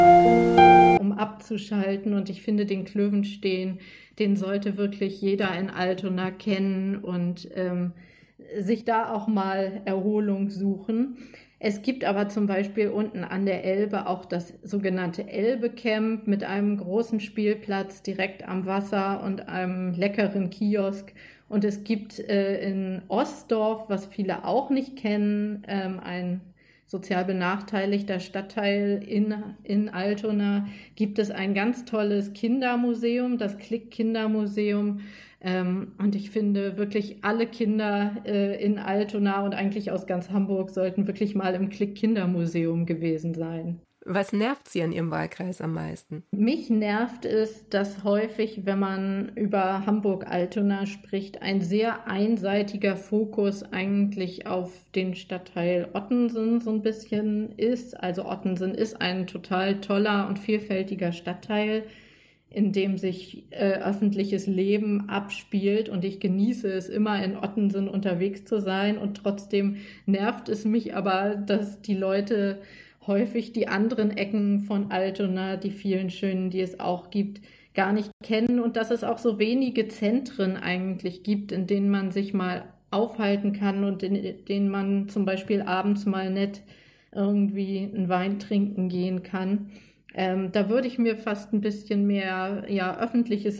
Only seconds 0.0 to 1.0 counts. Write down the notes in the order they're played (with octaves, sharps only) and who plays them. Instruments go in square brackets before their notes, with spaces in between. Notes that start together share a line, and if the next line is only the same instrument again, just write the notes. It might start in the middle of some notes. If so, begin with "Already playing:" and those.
Already playing: [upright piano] F3 F5
A#3
F3 G5